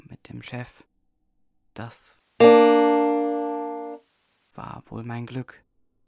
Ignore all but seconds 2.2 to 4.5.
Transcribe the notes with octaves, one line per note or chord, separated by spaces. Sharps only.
A#3 D4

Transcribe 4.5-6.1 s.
war wohl mein Glück.